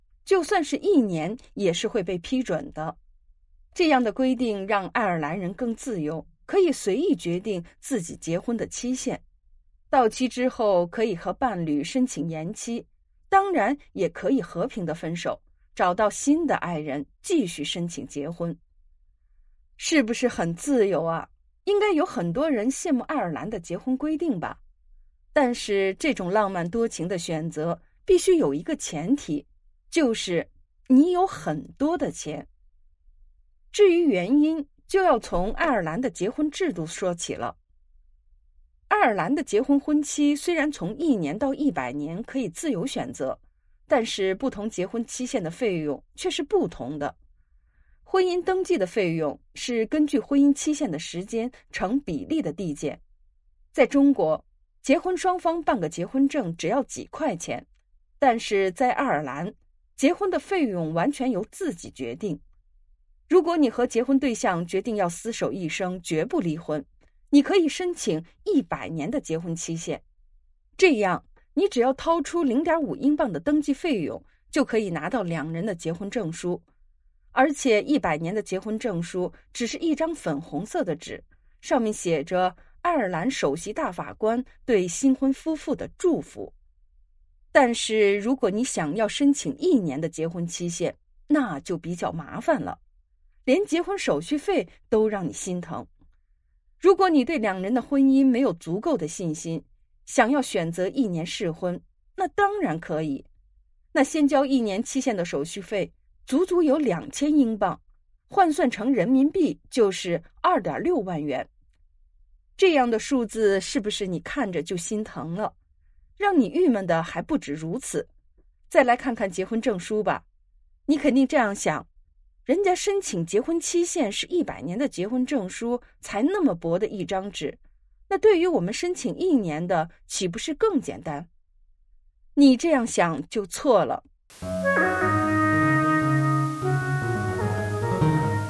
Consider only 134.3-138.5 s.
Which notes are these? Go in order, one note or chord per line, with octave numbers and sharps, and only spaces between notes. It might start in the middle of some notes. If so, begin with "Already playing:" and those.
F#2
C#5
D#4
F#4
G#2 D#4
G#2
G#2
D#3
C#3
D#3
C#3
C#3 F#4
C#3
A#2
G#2
F#2
A#4
G#2 G#4
F#2
G#2
A#2 A#4
F#3
D#3
C#3
G#2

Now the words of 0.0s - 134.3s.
就算是一年，也是会被批准的。这样的规定让爱尔兰人更自由，可以随意决定自己结婚的期限。到期之后，可以和伴侣申请延期，当然也可以和平的分手，找到新的爱人继续申请结婚。是不是很自由啊？应该有很多人羡慕爱尔兰的结婚规定吧？但是这种浪漫多情的选择必须有一个前提。就是你有很多的钱。至于原因，就要从爱尔兰的结婚制度说起了。爱尔兰的结婚婚期虽然从一年到一百年可以自由选择，但是不同结婚期限的费用却是不同的。婚姻登记的费用是根据婚姻期限的时间成比例的递减。在中国，结婚双方办个结婚证只要几块钱，但是在爱尔兰。结婚的费用完全由自己决定。如果你和结婚对象决定要厮守一生，绝不离婚，你可以申请一百年的结婚期限。这样，你只要掏出零点五英镑的登记费用，就可以拿到两人的结婚证书。而且，一百年的结婚证书只是一张粉红色的纸，上面写着爱尔兰首席大法官对新婚夫妇的祝福。但是，如果你想要申请一年的结婚期限，那就比较麻烦了，连结婚手续费都让你心疼。如果你对两人的婚姻没有足够的信心，想要选择一年试婚，那当然可以。那先交一年期限的手续费，足足有两千英镑，换算成人民币就是二点六万元。这样的数字是不是你看着就心疼了？让你郁闷的还不止如此，再来看看结婚证书吧。你肯定这样想：人家申请结婚期限是一百年的结婚证书，才那么薄的一张纸，那对于我们申请一年的，岂不是更简单？你这样想就错了。